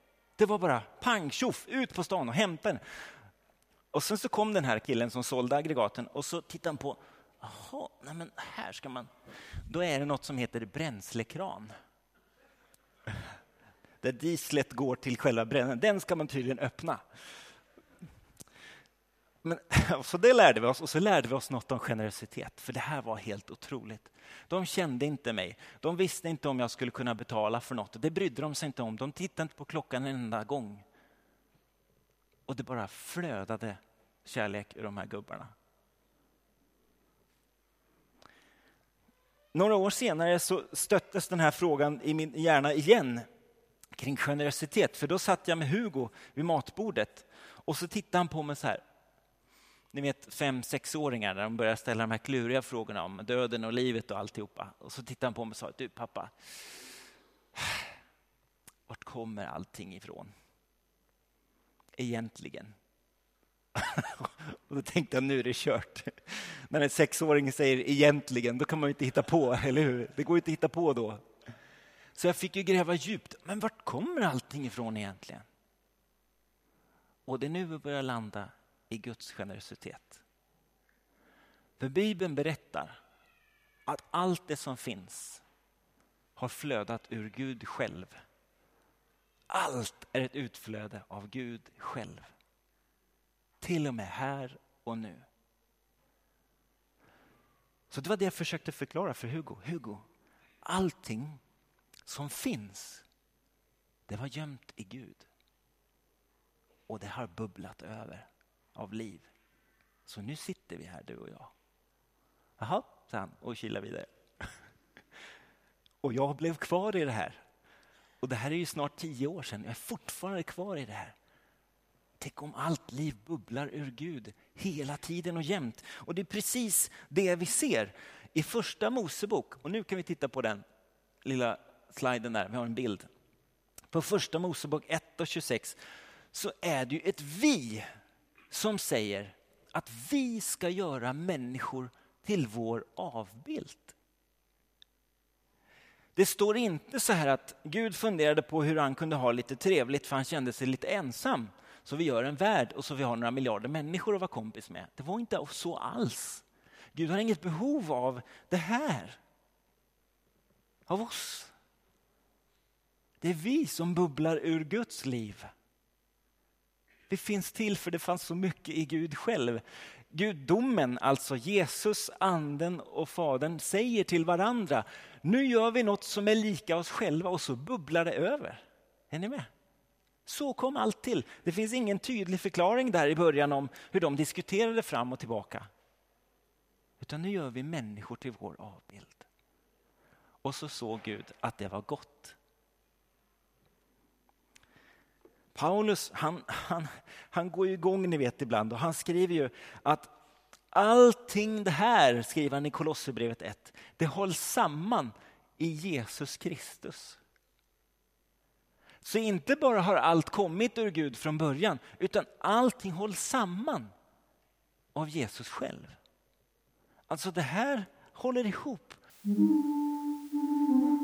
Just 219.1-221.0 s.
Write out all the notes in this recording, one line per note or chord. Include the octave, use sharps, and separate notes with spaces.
G#3
D#4
D4
D4
D4
D4
D4
C4
D4